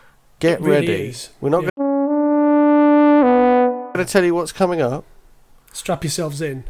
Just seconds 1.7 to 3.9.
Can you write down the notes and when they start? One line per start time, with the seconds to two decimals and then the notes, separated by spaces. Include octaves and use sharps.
1.78 C#4
2.07 D4
3.23 B3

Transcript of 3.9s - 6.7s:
going to tell you what's coming up, Strap yourselves in.